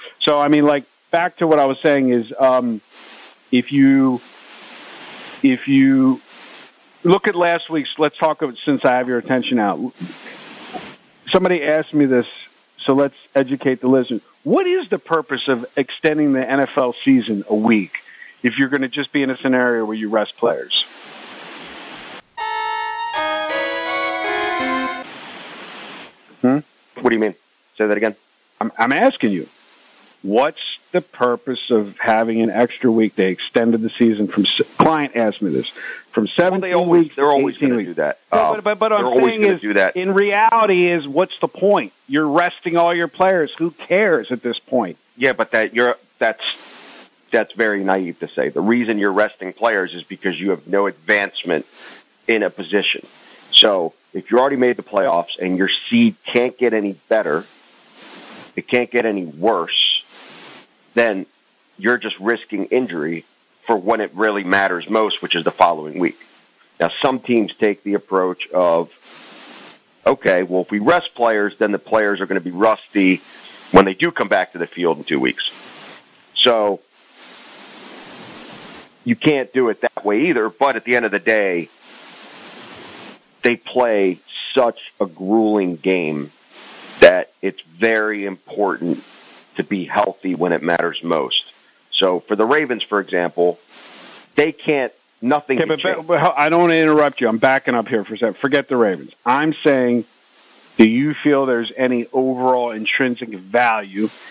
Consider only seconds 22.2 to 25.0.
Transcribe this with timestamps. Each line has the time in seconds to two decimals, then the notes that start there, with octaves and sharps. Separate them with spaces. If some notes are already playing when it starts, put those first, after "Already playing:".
22.38 A4 A#5
23.13 D#4 G#5
23.50 E4 B4 C#5
23.86 C#5 F#5
24.24 F4 G#4
24.60 C4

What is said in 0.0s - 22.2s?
So I mean, like back to what I was saying is, um, if you if you look at last week's, let's talk of it since I have your attention out. Somebody asked me this, so let's educate the listeners. What is the purpose of extending the NFL season a week if you're going to just be in a scenario where you rest players?